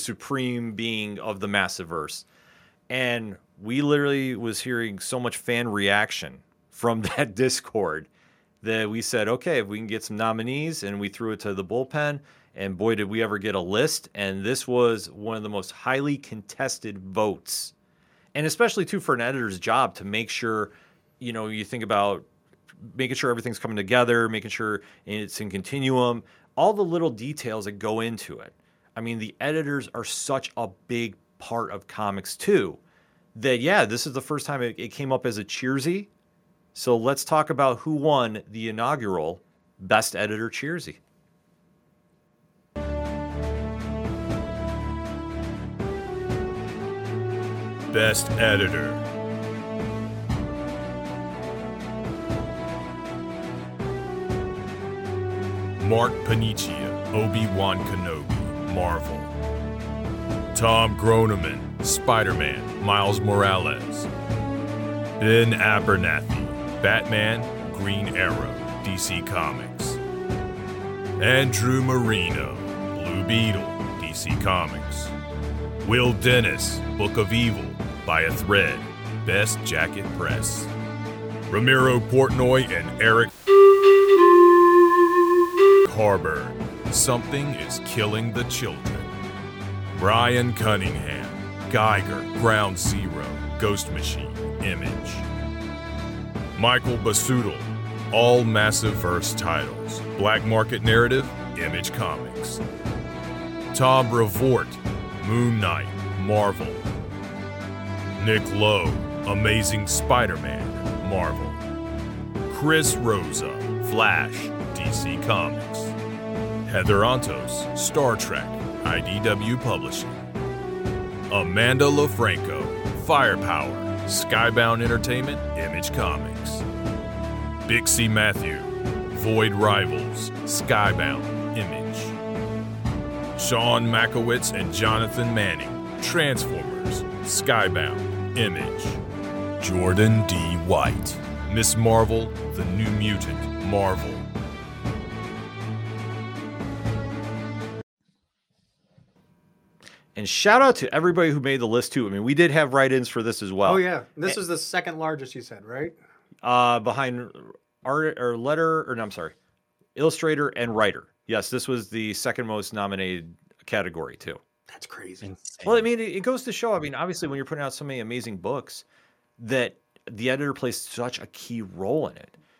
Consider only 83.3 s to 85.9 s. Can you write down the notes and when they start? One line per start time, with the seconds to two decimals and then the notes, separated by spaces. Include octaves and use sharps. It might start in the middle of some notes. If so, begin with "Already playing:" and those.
83.47 G4
83.82 G4
84.08 G4
84.17 F4
85.58 G4